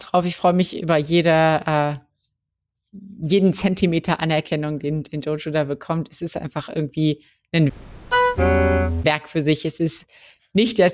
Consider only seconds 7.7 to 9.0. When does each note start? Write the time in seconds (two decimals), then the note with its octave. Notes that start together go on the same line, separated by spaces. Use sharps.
8.12 B4
8.38 E2 F#3 G3 C#4